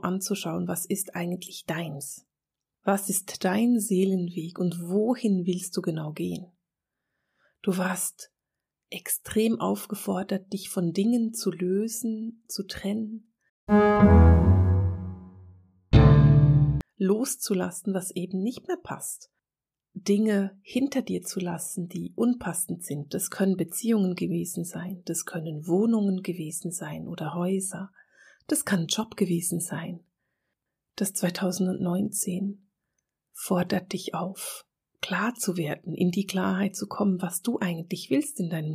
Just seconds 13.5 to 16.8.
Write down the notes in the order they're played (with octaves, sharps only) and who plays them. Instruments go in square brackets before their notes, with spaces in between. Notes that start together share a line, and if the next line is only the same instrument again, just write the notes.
[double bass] G#3
E2
F#2
[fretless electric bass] C2 A2 D3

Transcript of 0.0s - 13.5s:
anzuschauen, was ist eigentlich deins. Was ist dein Seelenweg und wohin willst du genau gehen? Du warst extrem aufgefordert, dich von Dingen zu lösen, zu trennen,